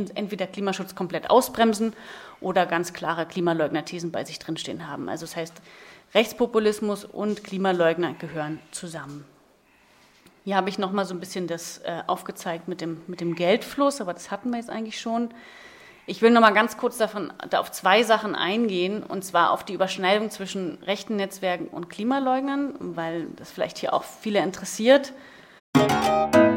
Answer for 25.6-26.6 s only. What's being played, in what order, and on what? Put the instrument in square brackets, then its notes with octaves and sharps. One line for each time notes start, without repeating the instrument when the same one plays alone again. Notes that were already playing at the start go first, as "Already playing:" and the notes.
[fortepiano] C#3 [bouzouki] A#3 A4 D#5
[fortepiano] D2 [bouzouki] F#4 A#4
[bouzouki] G4 G#4 D#5
[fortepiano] A2 B3 E4 [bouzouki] D#4